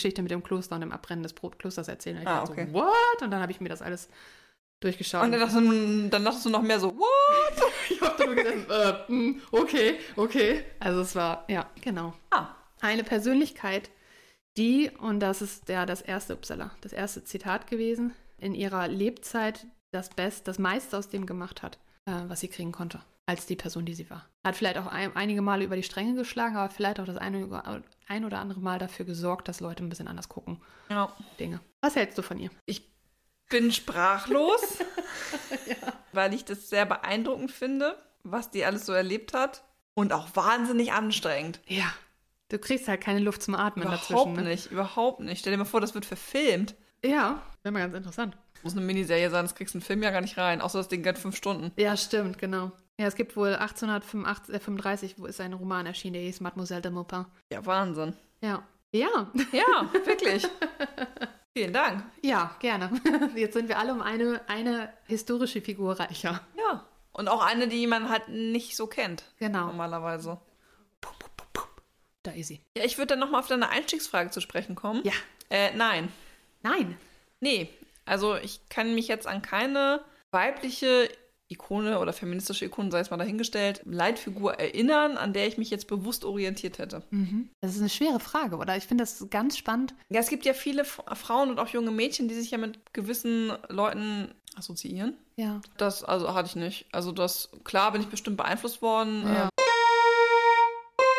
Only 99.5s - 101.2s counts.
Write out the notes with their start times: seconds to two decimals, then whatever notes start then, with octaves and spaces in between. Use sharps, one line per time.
99.58 C5
99.67 A#4
100.99 C5